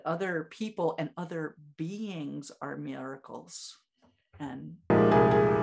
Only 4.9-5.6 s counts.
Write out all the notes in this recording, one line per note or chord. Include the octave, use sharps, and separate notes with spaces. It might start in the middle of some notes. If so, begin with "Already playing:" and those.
Already playing: C2 A#2 F3 G#3 D#4 G4
C2 G#4
G#4